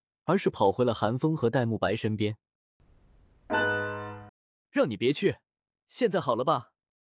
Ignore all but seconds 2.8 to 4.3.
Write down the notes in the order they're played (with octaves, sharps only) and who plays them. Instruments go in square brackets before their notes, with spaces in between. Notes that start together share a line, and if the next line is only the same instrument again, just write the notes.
[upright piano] G#2 D#4 B4 A5 F#6